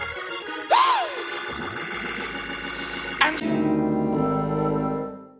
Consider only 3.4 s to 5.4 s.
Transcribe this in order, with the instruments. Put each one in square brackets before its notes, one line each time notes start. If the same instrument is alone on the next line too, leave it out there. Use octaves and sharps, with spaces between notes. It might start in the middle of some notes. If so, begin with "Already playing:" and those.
[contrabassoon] D2 [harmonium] D#3 G3 C4 [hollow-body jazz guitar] D#4 E4 G#4
[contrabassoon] G#1 [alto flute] A4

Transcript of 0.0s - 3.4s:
And